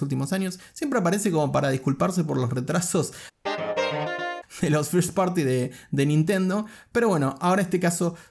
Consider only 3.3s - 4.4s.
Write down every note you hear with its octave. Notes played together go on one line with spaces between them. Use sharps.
G#3 D4 G4
F2 G#2
G2 A#4 C5
D3 D#3
F4
F4